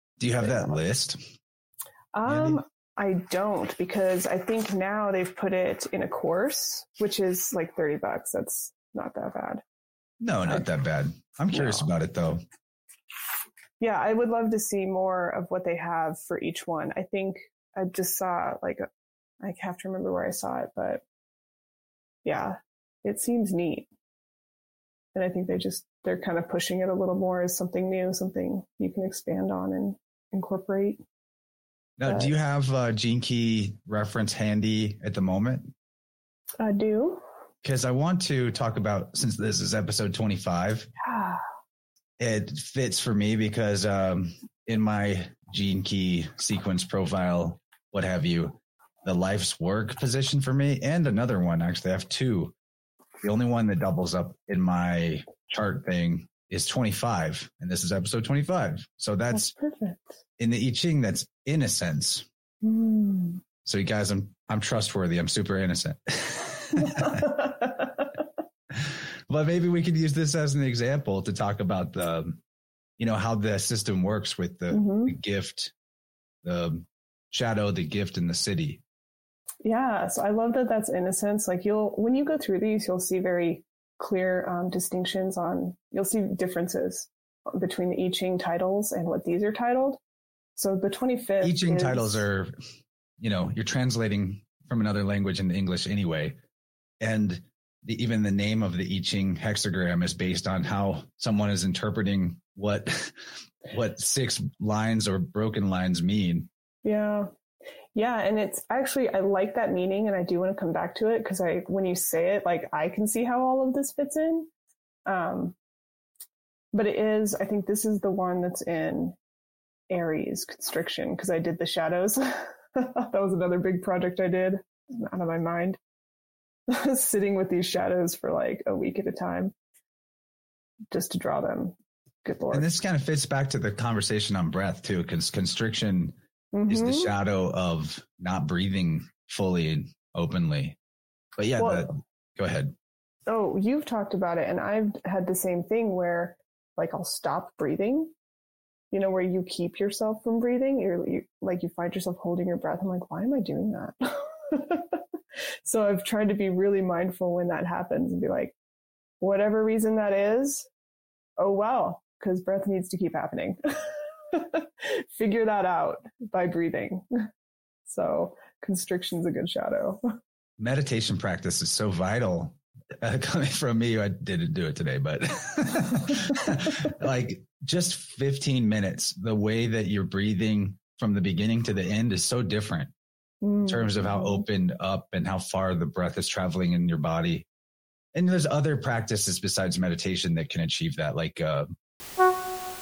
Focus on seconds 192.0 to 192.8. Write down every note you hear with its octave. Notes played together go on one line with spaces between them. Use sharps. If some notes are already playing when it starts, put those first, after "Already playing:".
F#4